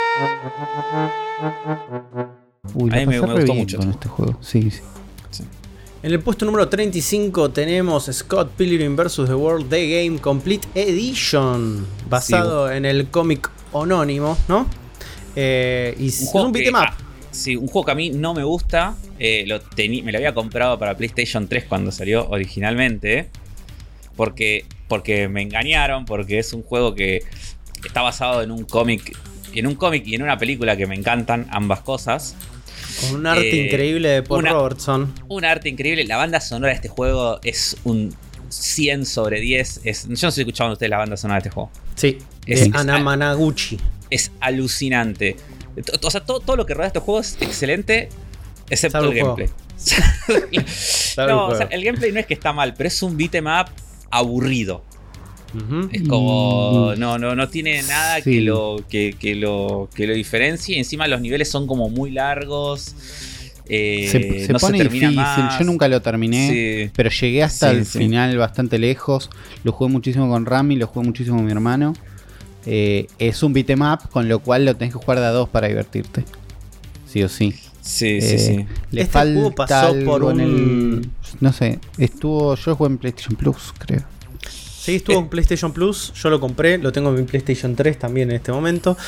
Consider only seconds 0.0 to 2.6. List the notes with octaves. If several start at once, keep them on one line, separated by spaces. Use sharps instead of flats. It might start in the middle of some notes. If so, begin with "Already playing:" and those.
Already playing: A#4
C#3
C3 A4
D3
D3
D#3
D#3
D#3
B2
B2